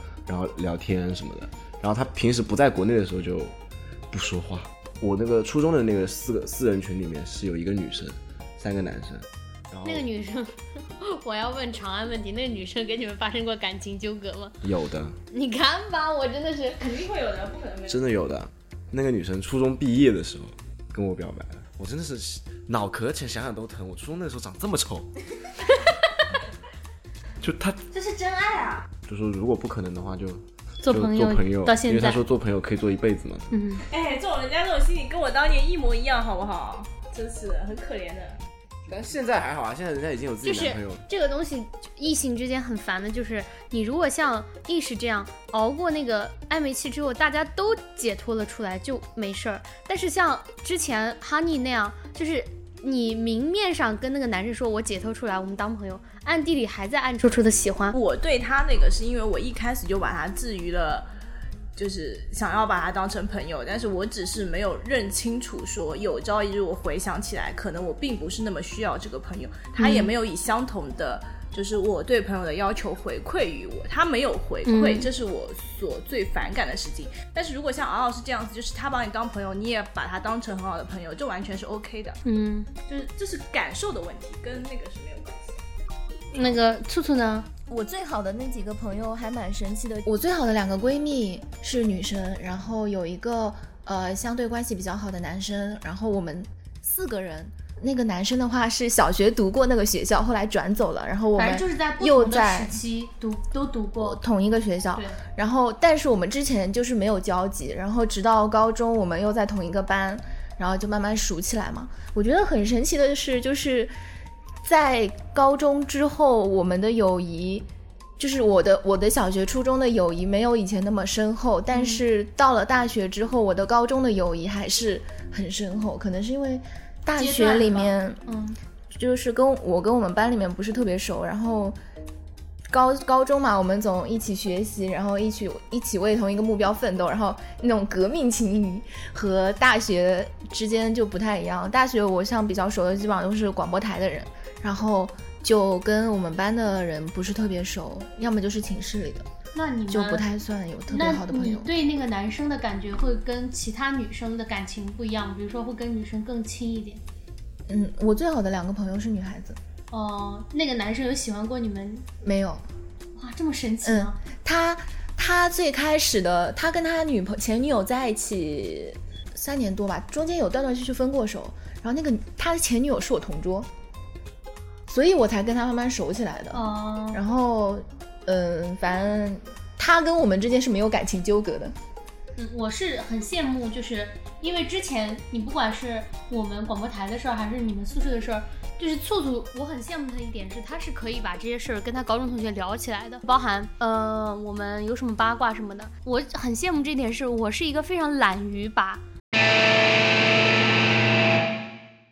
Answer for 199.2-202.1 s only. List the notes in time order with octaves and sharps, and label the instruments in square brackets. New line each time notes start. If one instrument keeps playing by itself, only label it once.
[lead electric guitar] A#2 A3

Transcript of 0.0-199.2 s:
然后聊天什么的。然后他平时不在国内的时候就不说话。我那个初中的那个四个四人群里面是有一个女生，三个男生。然后那个女生，我要问长安问题，那个女生跟你们发生过感情纠葛吗？有的，你看吧，我真的是肯定会有的，不可能没有。真的有的。那个女生初中毕业的时候跟我表白了，我真的是脑壳前想想都疼。我初中那时候长这么丑，就她这是真爱啊！就说如果不可能的话就就做朋友做朋友，到现在因为他说做朋友可以做一辈子嘛。嗯，哎，这种人家这种心理跟我当年一模一样，好不好？真是的很可怜的。但现在还好啊，现在人家已经有自就是己男朋友了。这个东西，异性之间很烦的，就是你如果像意识这样熬过那个暧昧期之后，大家都解脱了出来就没事儿。但是像之前 Honey 那样，就是 你明面上跟那个男生说我解脱出来，我们当朋友，暗地里还在暗戳戳的喜欢。我对他那个是因为我一开始就把他置于了，就是想要把他当成朋友，但是我只是没有认清楚，说有朝一日我回想起来，可能我并不是那么需要这个朋友，他也没有以相同的。就是我对朋友的要求回馈于我，他没有回馈，嗯这是我所最反感的事情。但是如果像敖老师这样子，就是他把你当朋友，你也把他当成很好的朋友，这完全是 OK 的。嗯，就是这是感受的问题，跟那个是没有关系。那个醋醋呢？我最好的那几个朋友还蛮神奇的。我最好的两个闺蜜是女生，然后有一个呃相对关系比较好的男生，然后我们四个人。那个男生的话是小学读过那个学校，后来转走了，然后我们又在时期读都读过。同一个学校，然后但是我们之前就是没有交集，然后直到高中我们又在同一个班，然后就慢慢熟起来嘛。我觉得很神奇的是，就是在高中之后，我们的友谊。就是我的我的小学初中的友谊没有以前那么深厚，但是到了大学之后，我的高中的友谊还是很深厚。可能是因为大学里面，嗯，就是跟我跟我们班里面不是特别熟，然后高高中嘛，我们总一起学习，然后一起一起为同一个目标奋斗，然后那种革命情谊和大学之间就不太一样。大学我像比较熟的基本上都是广播台的人，然后就跟我们班的人不是特别熟，要么就是寝室里的，那你们就不太算有特别好的朋友。你对那个男生的感觉会跟其他女生的感情不一样，比如说会跟女生更亲一点。嗯，我最好的两个朋友是女孩子，哦、那个男生有喜欢过你们？没有。哇，这么神奇嗯吗？，他他最开始的，他跟他女朋前女友在一起三年多吧，中间有断断续续分过手。然后那个他的前女友是我同桌，所以我才跟他慢慢熟起来的。哦、然后，嗯，反正他跟我们之间是没有感情纠葛的。嗯，我是很羡慕，就是因为之前你不管是我们广播台的事儿，还是你们宿舍的事儿，就是醋醋，我很羡慕他一点是，他是可以把这些事儿跟他高中同学聊起来的，包含呃我们有什么八卦什么的。我很羡慕这点是，我是一个非常懒于把